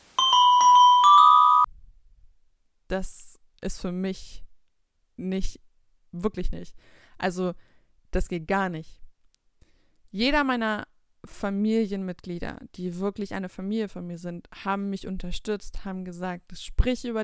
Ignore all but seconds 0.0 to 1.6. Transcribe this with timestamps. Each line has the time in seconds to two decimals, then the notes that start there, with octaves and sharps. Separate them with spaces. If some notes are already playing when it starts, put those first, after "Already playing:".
0.19 C6
0.33 B5
0.61 B5
0.75 C6
1.04 D6
1.18 D#6